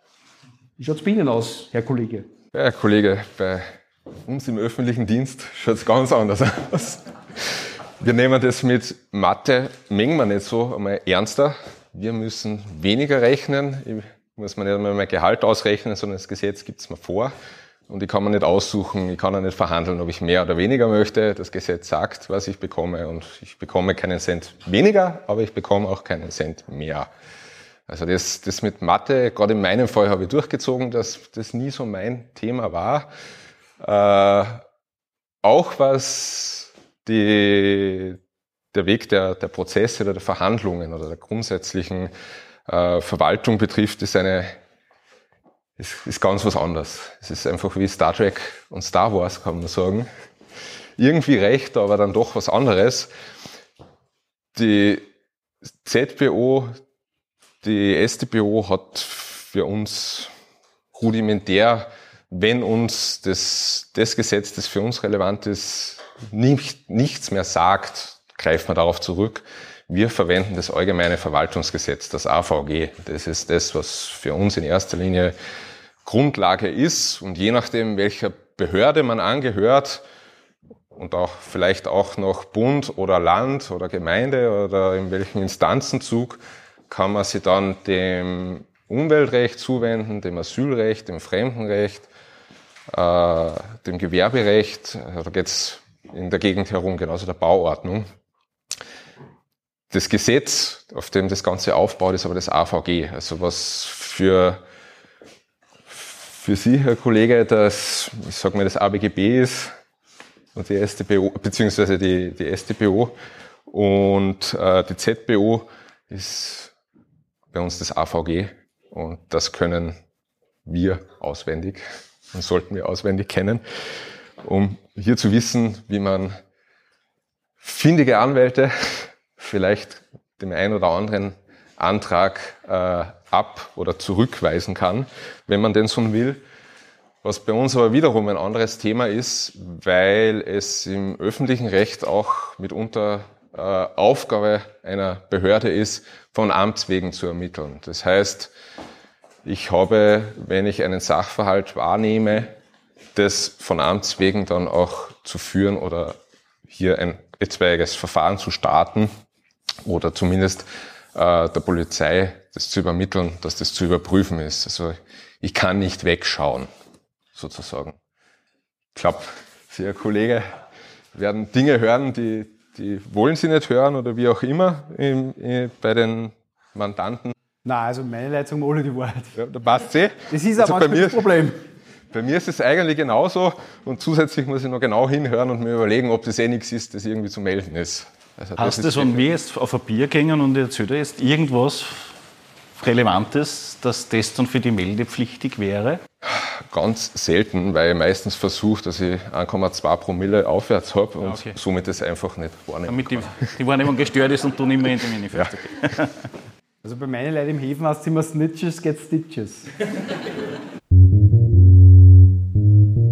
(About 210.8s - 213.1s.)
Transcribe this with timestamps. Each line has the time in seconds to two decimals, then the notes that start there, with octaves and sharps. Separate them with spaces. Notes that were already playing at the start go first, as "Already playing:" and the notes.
210.91 F#2
211.12 G#2
211.32 A#2
211.53 F#2
212.55 G#2
212.96 A#2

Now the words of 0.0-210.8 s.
Wie schaut es bei Ihnen aus, Herr Kollege? Ja, Herr Kollege, bei uns im öffentlichen Dienst schaut es ganz anders aus. Wir nehmen das mit Mathe manchmal nicht so einmal ernster. Wir müssen weniger rechnen. Muss mir nicht einmal mein Gehalt ausrechnen, sondern das Gesetz gibt es mir vor. Und ich kann mir nicht aussuchen, ich kann auch nicht verhandeln, ob ich mehr oder weniger möchte. Das Gesetz sagt, was ich bekomme und ich bekomme keinen Cent weniger, aber ich bekomme auch keinen Cent mehr. Also das, das mit Mathe, gerade in meinem Fall habe ich durchgezogen, dass das nie so mein Thema war. Äh, auch was die, der Weg der, der Prozesse oder der Verhandlungen oder der grundsätzlichen äh, Verwaltung betrifft, ist eine ist, ist ganz was anderes. Es ist einfach wie Star Trek und Star Wars, kann man sagen. Irgendwie recht, aber dann doch was anderes. Die ZBO, die StBO hat für uns rudimentär, wenn uns das, das Gesetz, das für uns relevant ist, nicht, nichts mehr sagt, greift man darauf zurück. Wir verwenden das Allgemeine Verwaltungsgesetz, das AVG. Das ist das, was für uns in erster Linie Grundlage ist. Und je nachdem, welcher Behörde man angehört, und auch vielleicht auch noch Bund oder Land oder Gemeinde oder in welchem Instanzenzug kann man sich dann dem Umweltrecht zuwenden, dem Asylrecht, dem Fremdenrecht, äh, dem Gewerberecht, da geht es in der Gegend herum, genauso der Bauordnung. Das Gesetz, auf dem das Ganze aufbaut, ist aber das AVG, also was für, für Sie, Herr Kollege, das, ich sage mal, das ABGB ist und die StBO, beziehungsweise die, die StBO und äh, die ZBO ist bei uns das AVG und das können wir auswendig und sollten wir auswendig kennen, um hier zu wissen, wie man findige Anwälte vielleicht dem einen oder anderen Antrag äh, ab- oder zurückweisen kann, wenn man denn so will. Was bei uns aber wiederum ein anderes Thema ist, weil es im öffentlichen Recht auch mitunter äh, Aufgabe einer Behörde ist, von Amts wegen zu ermitteln. Das heißt, ich habe, wenn ich einen Sachverhalt wahrnehme, das von Amts wegen dann auch zu führen oder hier ein etwaiges Verfahren zu starten oder zumindest äh, der Polizei das zu übermitteln, dass das zu überprüfen ist. Also ich kann nicht wegschauen, sozusagen. Ich glaube, Sie, Herr Kollege, werden Dinge hören, die, die wollen sie nicht hören oder wie auch immer im, im, bei den Mandanten. Nein, also meine Leitung alle die Wahrheit. Ja, da passt sie. Das ist also auch manchmal das Problem. Bei mir ist es eigentlich genauso und zusätzlich muss ich noch genau hinhören und mir überlegen, ob das eh nichts ist, das irgendwie zu melden ist. Also Hast du das an mir jetzt auf ein Bier gegangen und erzählt jetzt irgendwas Relevantes, dass das dann für die Meldepflichtig wäre? ganz selten, weil ich meistens versuche, dass ich 1,2 Promille aufwärts habe und okay. somit das einfach nicht wahrnehme. Damit die, die Wahrnehmung gestört ist und du nicht mehr in dem Manifest. Okay. Also bei meinen Leuten im Häfen heißt es immer Snitches get Stitches.